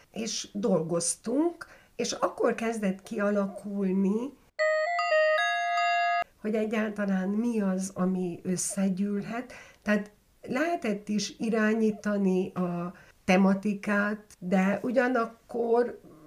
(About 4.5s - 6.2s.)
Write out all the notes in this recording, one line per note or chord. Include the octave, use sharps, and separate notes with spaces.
D#5 B6
F5
D#6
D#5
F5 G#6
D#6